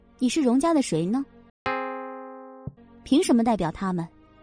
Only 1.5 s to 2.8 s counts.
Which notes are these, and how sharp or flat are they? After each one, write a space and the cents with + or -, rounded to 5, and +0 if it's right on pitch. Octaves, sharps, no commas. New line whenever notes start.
C4 +0 G#4 +0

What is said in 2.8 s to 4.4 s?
凭什么代表他们？